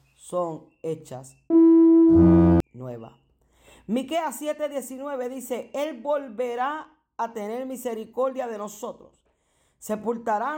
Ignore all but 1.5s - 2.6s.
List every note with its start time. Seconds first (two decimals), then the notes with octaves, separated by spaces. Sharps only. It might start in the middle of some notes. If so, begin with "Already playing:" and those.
Already playing: E4
2.11 F2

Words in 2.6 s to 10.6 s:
nuevas. Miqueas 7:19 dice, él volverá a tener misericordia de nosotros, sepultará